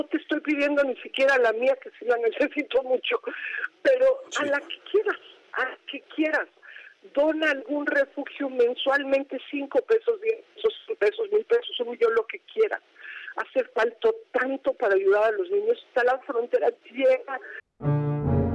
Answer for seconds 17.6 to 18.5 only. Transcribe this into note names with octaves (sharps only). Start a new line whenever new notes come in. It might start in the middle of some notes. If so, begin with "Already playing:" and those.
A#2 D3
F1 A#2 C#3 A#3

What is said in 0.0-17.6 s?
te estoy pidiendo ni siquiera la mía, que sí la necesito mucho, pero a la que quieras, a la que quieras. Dona algún refugio mensualmente, cinco pesos, diez pesos, pesos, mil pesos, un millón, lo que quieras hace falta tanto para ayudar a los niños. Está la frontera llena